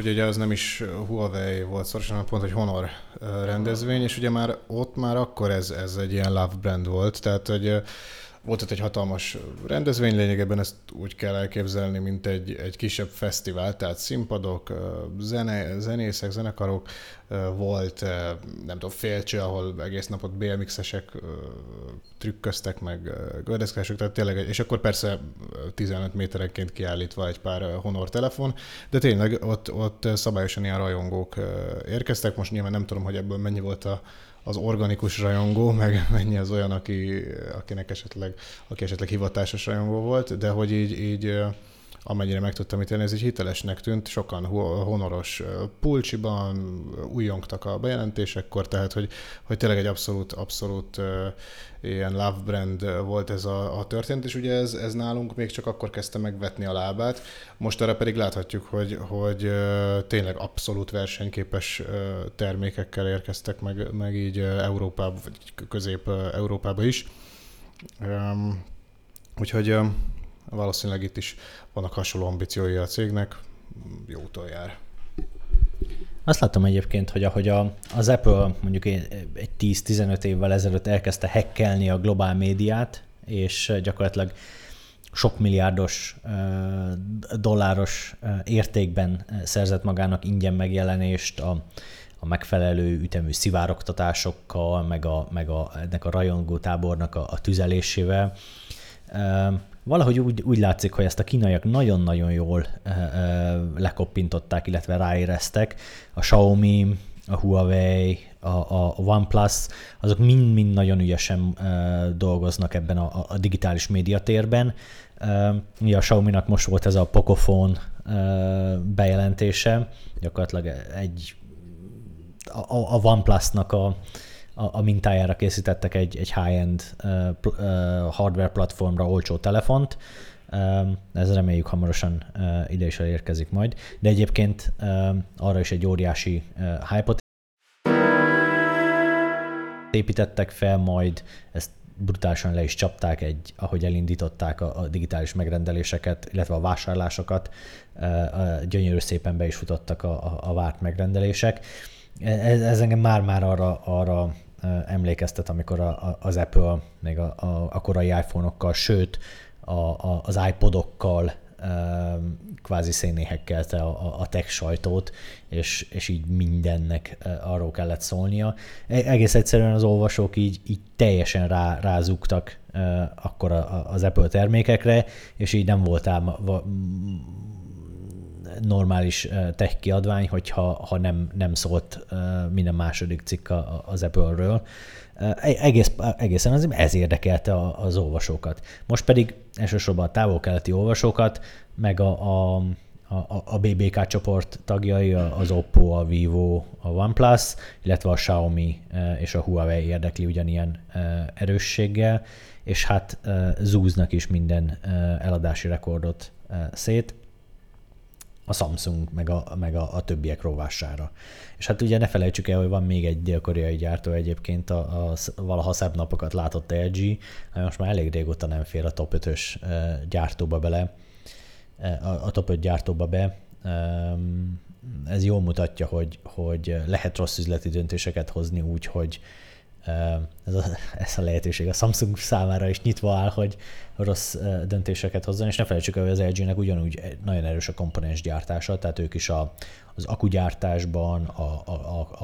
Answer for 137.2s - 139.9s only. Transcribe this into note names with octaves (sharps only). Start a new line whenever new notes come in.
D#3 G3 B3 E4